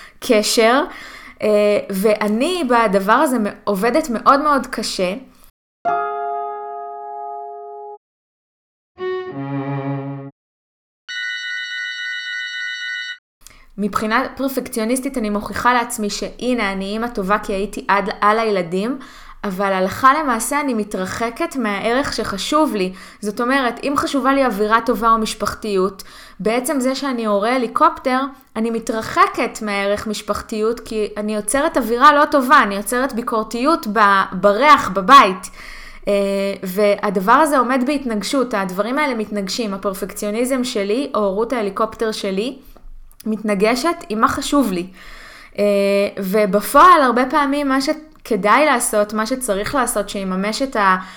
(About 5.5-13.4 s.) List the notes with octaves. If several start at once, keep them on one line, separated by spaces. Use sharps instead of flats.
G#4 F5
F#4
C#3
F#6 A#6 B6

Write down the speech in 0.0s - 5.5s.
קשר. Uh, ואני בדבר הזה עובדת מאוד מאוד קשה.